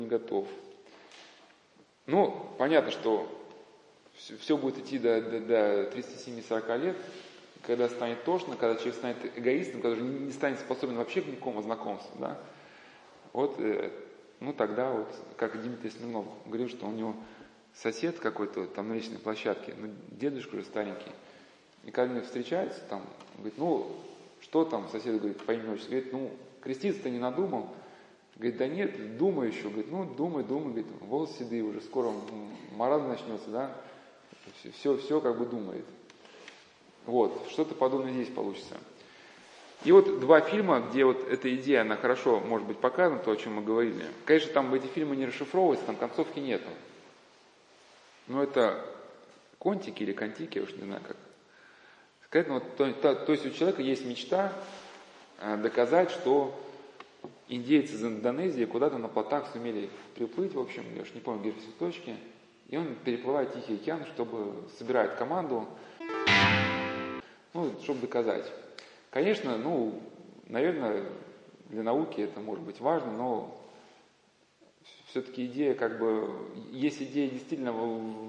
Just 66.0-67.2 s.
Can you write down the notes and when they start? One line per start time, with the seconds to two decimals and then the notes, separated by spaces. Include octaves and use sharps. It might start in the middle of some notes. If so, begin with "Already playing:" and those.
Already playing: E4
66.09 A4
66.14 G4
66.28 G2
66.42 C4